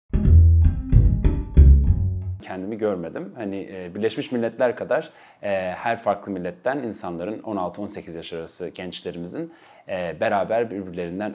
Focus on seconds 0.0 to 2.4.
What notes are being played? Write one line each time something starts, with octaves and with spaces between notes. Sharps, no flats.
G#3
E2
C4
A1
G#3
D4
C#2
F#2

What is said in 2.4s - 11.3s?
kendimi görmedim. Hani e, Birleşmiş Milletler kadar e, her farklı milletten insanların 16-18 yaş arası gençlerimizin beraber birbirlerinden